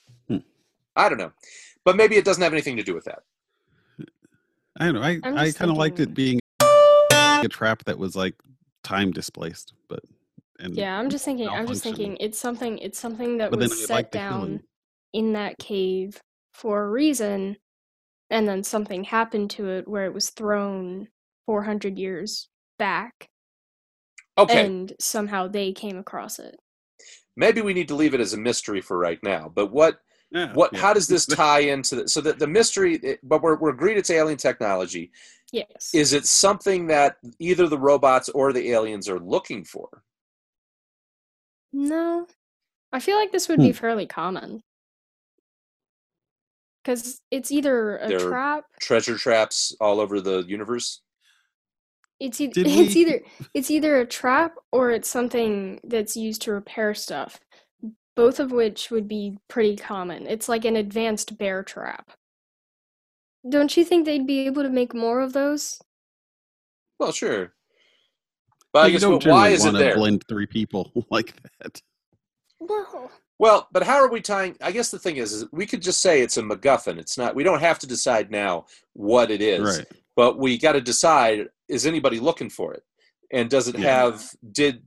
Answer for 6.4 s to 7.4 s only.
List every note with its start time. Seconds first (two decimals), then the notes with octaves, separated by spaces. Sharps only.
6.60 D5
7.10 D4